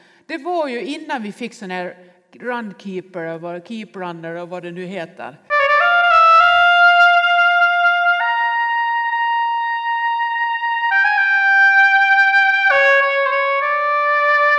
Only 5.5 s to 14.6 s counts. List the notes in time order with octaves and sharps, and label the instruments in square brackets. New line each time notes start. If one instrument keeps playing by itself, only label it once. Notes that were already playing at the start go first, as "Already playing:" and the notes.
[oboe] D5
C#5
D5
F5
F5
E5
F5
A#5
A#5
G5
G#5
G5
C#5
C#5
C5
C#5
D5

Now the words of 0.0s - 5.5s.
Det var ju innan vi fick sån här runkeeper och keep runner och vad det nu heter.